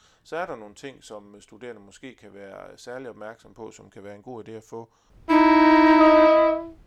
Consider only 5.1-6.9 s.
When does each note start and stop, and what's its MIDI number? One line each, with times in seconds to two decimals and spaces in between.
5.30 6.24 63
5.30 6.71 64
6.00 6.57 75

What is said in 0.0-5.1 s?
så er der nogle ting, som studerende måske kan være særlig opmærksom på, som kan være en god idé at få